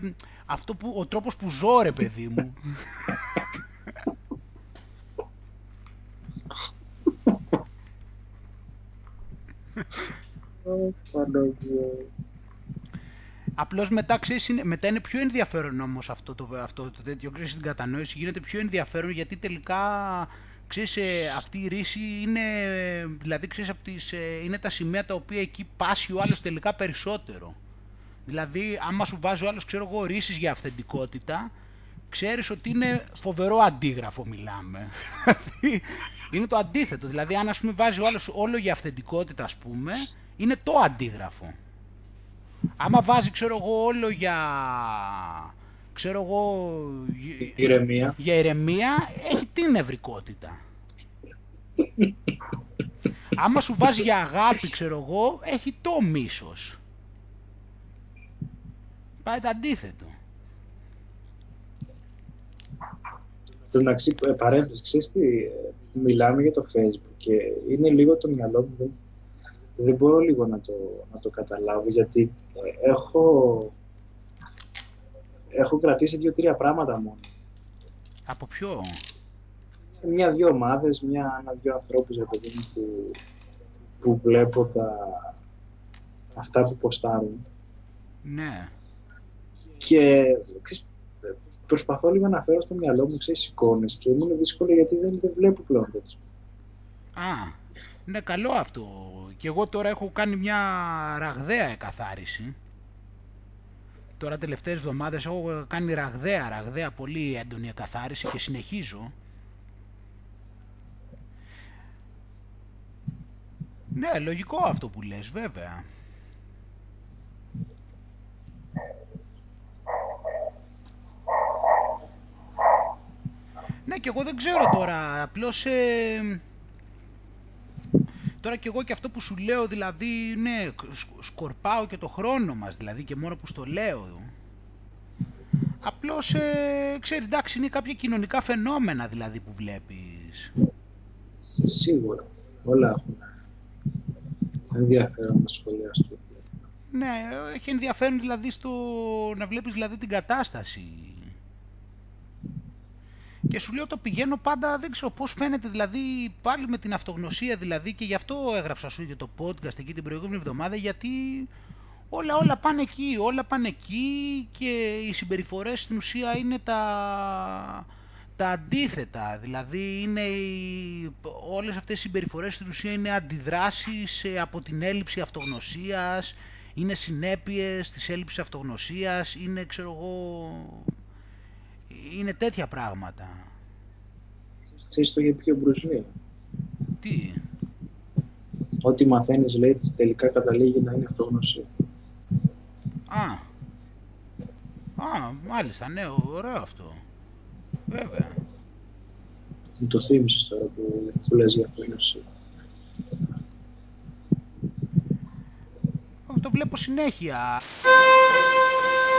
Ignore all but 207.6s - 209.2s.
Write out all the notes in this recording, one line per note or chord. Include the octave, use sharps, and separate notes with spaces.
C5
C5
C5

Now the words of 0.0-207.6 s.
αυτό που, ο τρόπος που ζω ρε παιδί μου. Παναγία. Απλώς μετά, ξέρεις, είναι, μετά είναι πιο ενδιαφέρον όμως αυτό το, αυτό το τέτοιο, ξέρεις, την κατανόηση γίνεται πιο ενδιαφέρον γιατί τελικά, ξέρεις, ε, αυτή η ρίση είναι, δηλαδή, ξέρεις, από τις, ε, είναι τα σημεία τα οποία εκεί πάσει ο άλλος τελικά περισσότερο. Δηλαδή, άμα σου βάζει ο άλλος, ξέρω εγώ, ρίσεις για αυθεντικότητα, ξέρεις ότι είναι φοβερό αντίγραφο μιλάμε. Δηλαδή, είναι το αντίθετο. Δηλαδή, αν ας πούμε βάζει ο άλλος όλο για αυθεντικότητα, ας πούμε, είναι το αντίγραφο. Άμα βάζει, ξέρω εγώ, όλο για... Ξέρω εγώ... Ηρεμία. Για ηρεμία, έχει την νευρικότητα. Άμα σου βάζει για αγάπη, ξέρω εγώ, έχει το μίσος. Πάει το αντίθετο. Το να ε, παρένθεση, ξέρεις τι, μιλάμε για το facebook και είναι λίγο το μυαλό μου δεν μπορώ λίγο να το, να το καταλάβω γιατί ε, έχω, έχω κρατήσει δύο-τρία πράγματα μόνο. Από ποιο; Μια-δυο ομάδες, μια-δυο ανθρώπους για που, που βλέπω τα, αυτά που ποστάρουν. Ναι. Και προσπαθώ λίγο να φέρω στο μυαλό μου ξέρεις εικόνες και μου είναι δύσκολο γιατί δεν, δεν βλέπω πλέον τέτοιο. Α, είναι καλό αυτό. Και εγώ τώρα έχω κάνει μια ραγδαία εκαθάριση. Τώρα τελευταίες εβδομάδες έχω κάνει ραγδαία, ραγδαία πολύ έντονη εκαθάριση και συνεχίζω. Ναι, λογικό αυτό που λες, βέβαια. Ναι, και εγώ δεν ξέρω τώρα, απλώς... Ε, Τώρα και εγώ και αυτό που σου λέω δηλαδή, ναι, σκορπάω και το χρόνο μας δηλαδή και μόνο που στο λέω. Απλώς, ε, ξέρεις, εντάξει, είναι κάποια κοινωνικά φαινόμενα δηλαδή που βλέπεις. Σίγουρα. Όλα έχουν ενδιαφέρον να σχολιαστούν. Ναι, έχει ενδιαφέρον δηλαδή στο να βλέπεις δηλαδή την κατάσταση. Και σου λέω το πηγαίνω πάντα, δεν ξέρω πώς φαίνεται δηλαδή πάλι με την αυτογνωσία δηλαδή και γι' αυτό έγραψα σου για το podcast εκεί την προηγούμενη εβδομάδα γιατί όλα όλα πάνε εκεί, όλα πάνε εκεί και οι συμπεριφορές στην ουσία είναι τα, τα αντίθετα. Δηλαδή είναι οι, όλες αυτές οι συμπεριφορές στην ουσία είναι αντιδράσεις ε, από την έλλειψη αυτογνωσίας, είναι συνέπειες της έλλειψης αυτογνωσίας, είναι ξέρω εγώ, είναι τέτοια πράγματα. Ξέρεις το για ποιο Μπρουσλία. Τι; Ό,τι μαθαίνεις λέει τελικά καταλήγει να είναι αυτογνωσία. Α. Α, μάλιστα, ναι, ωραίο αυτό. Βέβαια. Μου το θύμισες τώρα που, που λες για αυτογνωσία. Το βλέπω συνέχεια.